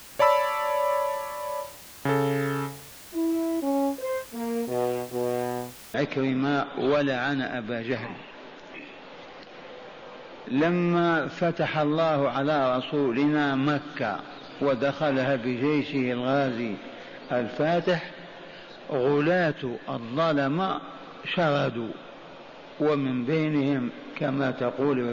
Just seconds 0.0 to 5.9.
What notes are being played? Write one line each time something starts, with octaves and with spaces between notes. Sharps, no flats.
C#5 D5 A5 B5 E6
C#3 A4
E4
C#4
C5
A#3
B2
B2